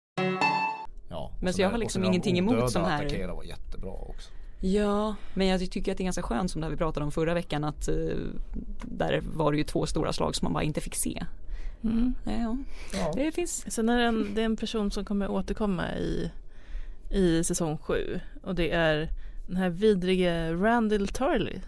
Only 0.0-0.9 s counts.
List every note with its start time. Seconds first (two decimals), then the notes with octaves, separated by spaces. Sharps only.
0.17 F#3
0.41 A5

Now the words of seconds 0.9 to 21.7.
ja. Men så jag har liksom ingenting emot sån här- attackera var jättebra också. Ja, men jag tycker att det är ganska skönt som det här vi pratade om förra veckan att eh, där var det ju två stora slag som man bara inte fick se. Mm. Ja, ja. Ja. det finns. Sen är det en, det är en person som kommer återkomma i, i säsong sju. Och det är den här vidrige Randall Tarley.